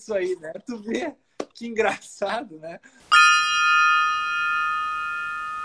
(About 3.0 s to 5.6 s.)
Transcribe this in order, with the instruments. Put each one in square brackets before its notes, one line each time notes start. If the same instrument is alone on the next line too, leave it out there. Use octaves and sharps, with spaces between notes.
[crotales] D#6 F6 A6 D#7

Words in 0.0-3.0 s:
isso aí, né? Tu vê que engraçado, né?